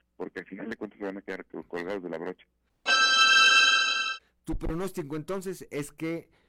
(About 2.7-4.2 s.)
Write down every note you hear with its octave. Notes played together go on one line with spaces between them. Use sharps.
E6 G6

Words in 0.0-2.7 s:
porque al final de cuentas se van a quedar colgados de la brocha.